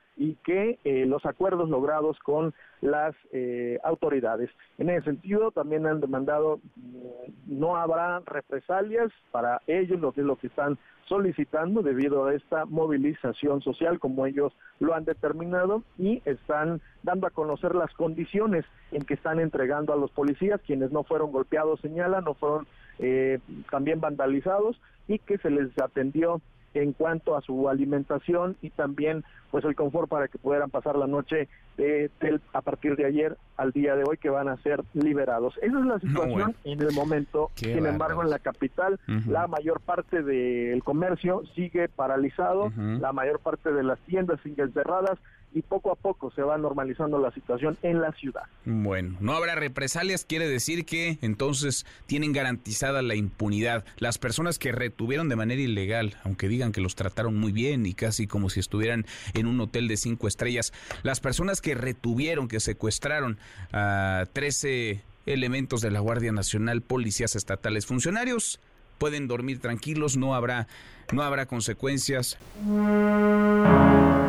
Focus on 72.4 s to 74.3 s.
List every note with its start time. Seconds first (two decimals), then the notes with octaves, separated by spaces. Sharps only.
72.56 G#3
73.65 E2 C#3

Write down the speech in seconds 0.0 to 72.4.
y que eh, los acuerdos logrados con las eh, autoridades. En ese sentido, también han demandado mm, no habrá represalias para ellos, lo que es lo que están solicitando debido a esta movilización social, como ellos lo han determinado, y están dando a conocer las condiciones en que están entregando a los policías, quienes no fueron golpeados, señalan, no fueron eh, también vandalizados, y que se les atendió en cuanto a su alimentación y también pues el confort para que puedan pasar la noche de, a partir de ayer al día de hoy que van a ser liberados. Esa es la situación en el momento. Sin embargo, en la capital la mayor parte del comercio sigue paralizado, la mayor parte de las tiendas siguen cerradas y poco a poco se va normalizando la situación en la ciudad. Bueno, no habrá represalias, quiere decir que entonces tienen garantizada la impunidad. Las personas que retuvieron de manera ilegal, aunque digan que los trataron muy bien y casi como si estuvieran en un hotel de cinco estrellas, las personas que retuvieron, que secuestraron a 13 elementos de la Guardia Nacional, policías estatales, funcionarios, pueden dormir tranquilos, no habrá, no habrá consecuencias,